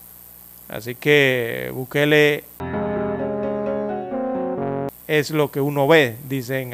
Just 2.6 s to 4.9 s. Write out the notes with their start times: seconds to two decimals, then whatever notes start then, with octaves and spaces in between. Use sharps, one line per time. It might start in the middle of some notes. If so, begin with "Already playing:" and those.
Already playing: F2 C3
2.74 F2 G#3
2.96 C3
3.19 G#3 C#4
3.43 C#4
3.66 C#4
3.89 F#4
4.11 A#3 C4
4.35 F#3
4.57 C#3 A#3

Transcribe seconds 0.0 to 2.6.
Así que Bukele